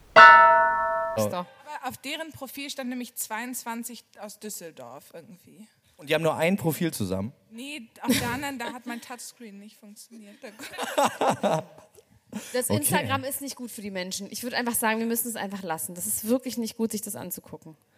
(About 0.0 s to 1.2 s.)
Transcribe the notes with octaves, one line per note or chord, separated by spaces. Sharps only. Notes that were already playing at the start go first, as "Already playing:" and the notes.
E5 A#5 C#6 E6 F#6 A6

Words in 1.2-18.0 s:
ich's doch. Aber auf deren Profil stand nämlich 22 aus Düsseldorf irgendwie. Und die haben nur ein Profil zusammen. Nee, auf der anderen, da hat mein Touchscreen nicht funktioniert. Da- Das Okay. Instagram ist nicht gut für die Menschen. Ich würde einfach sagen, wir müssen es einfach lassen. Das ist wirklich nicht gut, sich das anzugucken.